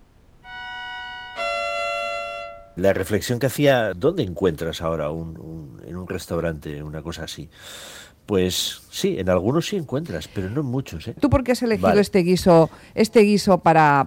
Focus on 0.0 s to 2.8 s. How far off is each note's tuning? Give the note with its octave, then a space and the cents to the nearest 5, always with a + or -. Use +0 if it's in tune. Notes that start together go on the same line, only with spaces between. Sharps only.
F#5 +0 B5 -40
D5 -30 F5 -45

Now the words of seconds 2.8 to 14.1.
la reflexión que hacía, ¿dónde encuentras ahora un, un- en un restaurante una cosa así? Pues sí, en algunos sí encuentras, pero no en muchos. ¿eh? ¿Tú por qué has elegido Vale. este guiso, este guiso para,